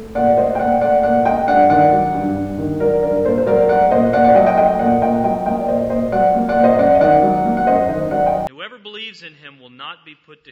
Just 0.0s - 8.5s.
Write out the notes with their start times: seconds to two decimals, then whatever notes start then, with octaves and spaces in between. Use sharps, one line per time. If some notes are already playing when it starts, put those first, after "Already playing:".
Already playing: A3
0.15 A#2 D5 F#5
0.29 D5
0.37 A3 C5 D#5
0.55 G5
0.59 A#2 D5 F#5
0.81 A3 D5 F#5
1.03 A#2 D5 F#5
1.25 A3 D#5 G5
1.48 G2 D5 F#5
1.70 D#3 D5 F#5
1.93 F#3
2.15 G2
2.36 G2
2.58 D#3
2.80 F#3 A#4 D5
3.03 G2 A#4 D5
3.25 A#2 A4 C5
3.38 C5
3.46 F#3 A#4 D5
3.69 A3 D5 F#5
3.91 A#2 C5 D#5
4.13 A#2 D5 F#5
4.24 D5 F#5
4.35 F#3 D#5 G5
4.46 D#5 G5
4.57 A3 D#5 G5
4.79 A#2 D5 F#5
5.02 A#2 D#5 G5
5.24 F#3 D#5 G5
5.46 A#3 D#5 G5
5.60 D5
5.68 A#2 C5 D#5
5.90 A#2 C5 D#5
6.12 F#3 D5 F#5
6.35 A#3
6.49 D5 F#5
6.56 A#2
6.63 C5 D#5
6.79 F#2 D5 F#5
6.95 D#5
7.01 D#3 D5 F#5
7.23 F#3
7.45 A#3
7.57 F#5
7.67 F#2 C5 D#5
7.89 D#3 C5 D#5
8.11 F#3 D5 F#5
8.26 D#5 G5